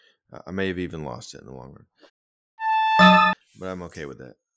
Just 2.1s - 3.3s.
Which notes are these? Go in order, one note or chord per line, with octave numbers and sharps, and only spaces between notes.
A5
F#3 D#6 E6 A6